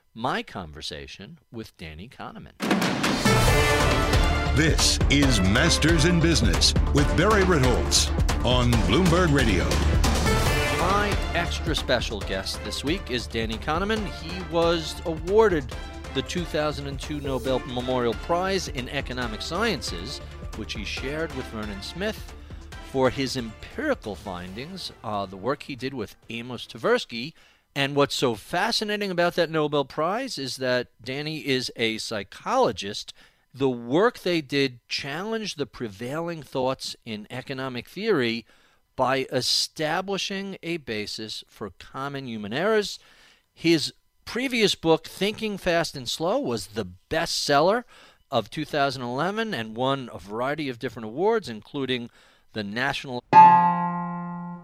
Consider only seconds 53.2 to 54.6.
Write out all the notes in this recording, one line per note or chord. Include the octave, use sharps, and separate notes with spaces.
F3 G#5 A5